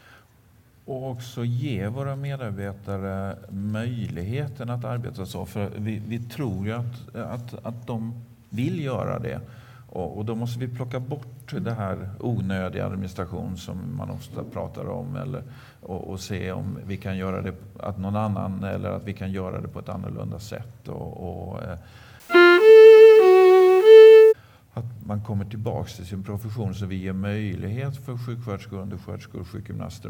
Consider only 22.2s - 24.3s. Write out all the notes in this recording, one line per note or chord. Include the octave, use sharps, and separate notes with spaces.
F4
A4
F#4
A4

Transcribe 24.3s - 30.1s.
att man kommer tillbaka till sin profession så vi ger möjlighet för sjuksköterskor, undersköterskor, sjukgymnaster